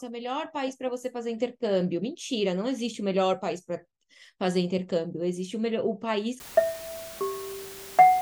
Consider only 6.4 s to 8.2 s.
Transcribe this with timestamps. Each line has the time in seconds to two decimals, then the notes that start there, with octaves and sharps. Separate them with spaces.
6.57 E5
7.21 G4
7.99 F#5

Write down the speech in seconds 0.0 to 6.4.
é o melhor país para você fazer intercâmbio. Mentira, não existe o melhor país para fazer intercâmbio. Existe o melhor, o país